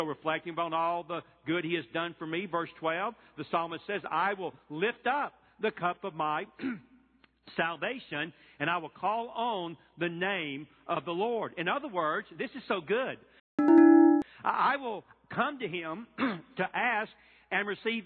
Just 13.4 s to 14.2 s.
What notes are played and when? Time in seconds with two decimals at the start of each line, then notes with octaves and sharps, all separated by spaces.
13.59 D4
13.68 E4
13.78 D4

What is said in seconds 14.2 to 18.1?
I will come to Him to ask and receive